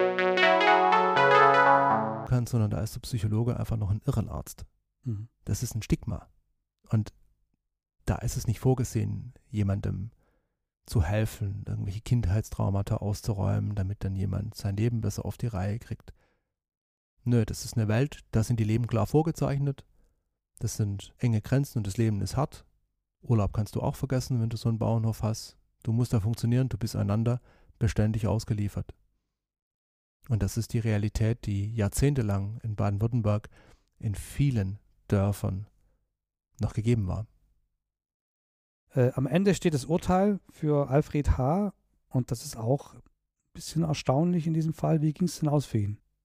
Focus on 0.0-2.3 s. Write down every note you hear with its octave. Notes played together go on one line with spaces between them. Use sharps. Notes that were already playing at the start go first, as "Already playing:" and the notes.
Already playing: B2 F#3
F#3
F#4
F#3 E4
G#4
F#3 F#4
F#3 A4
C#3 B4
G#4
A4
C#3
B4
C#3
A2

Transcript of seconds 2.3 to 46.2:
kann, sondern da ist der Psychologe einfach noch ein Irrenarzt. Mhm. Das ist ein Stigma. Und da ist es nicht vorgesehen, jemandem zu helfen, irgendwelche Kindheitstraumata auszuräumen, damit dann jemand sein Leben besser auf die Reihe kriegt. Nö, das ist eine Welt, da sind die Leben klar vorgezeichnet. Das sind enge Grenzen und das Leben ist hart. Urlaub kannst du auch vergessen, wenn du so einen Bauernhof hast. Du musst da funktionieren, du bist einander beständig ausgeliefert. Und das ist die Realität, die jahrzehntelang in Baden-Württemberg in vielen Dörfern noch gegeben war. Äh, am Ende steht das Urteil für Alfred H. Und das ist auch ein bisschen erstaunlich in diesem Fall. Wie ging es denn aus für ihn?